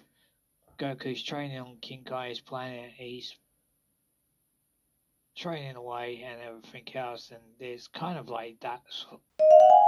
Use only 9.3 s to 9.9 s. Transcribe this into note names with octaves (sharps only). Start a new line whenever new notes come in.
D#5
F5
F#5
G#5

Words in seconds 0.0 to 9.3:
Goku's training on King Kai's planet. He's training away and everything else, and there's kind of like that's